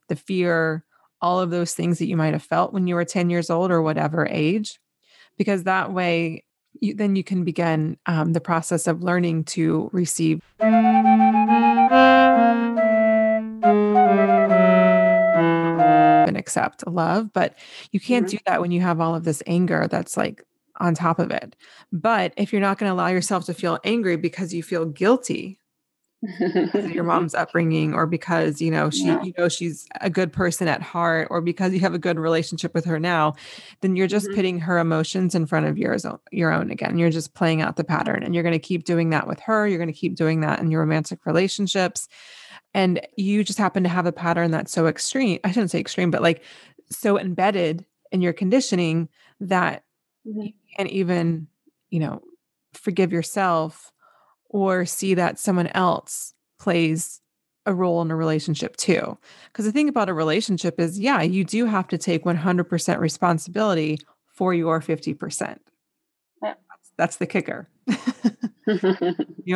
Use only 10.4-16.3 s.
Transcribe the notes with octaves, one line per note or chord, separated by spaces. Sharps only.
A3 E5
F5
F#5
G5
A3 G5
G5
G#5
A#3 G#5
G#5
G5
C4 F5
A#3
A3 E5
G#3 F5
F#5
G3 F5
E5
F5
E5
F#3 E5
E3
D#3 F5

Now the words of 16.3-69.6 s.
and accept love. But you can't mm-hmm. do that when you have all of this anger that's like on top of it. But if you're not going to allow yourself to feel angry because you feel guilty your mom's upbringing or because you know she yeah. you know she's a good person at heart or because you have a good relationship with her now then you're just mm-hmm. pitting her emotions in front of yours your own again you're just playing out the pattern and you're going to keep doing that with her you're going to keep doing that in your romantic relationships and you just happen to have a pattern that's so extreme i shouldn't say extreme but like so embedded in your conditioning that mm-hmm. you can't even you know forgive yourself or see that someone else plays a role in a relationship too because the thing about a relationship is yeah you do have to take 100% responsibility for your 50% yeah. that's, that's the kicker you know